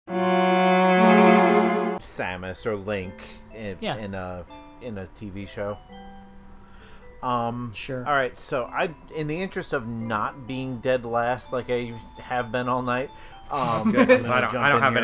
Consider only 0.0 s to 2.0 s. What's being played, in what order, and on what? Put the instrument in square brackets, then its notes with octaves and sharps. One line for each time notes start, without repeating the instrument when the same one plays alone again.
[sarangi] F#3 [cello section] F4
[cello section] A3 F4 G#4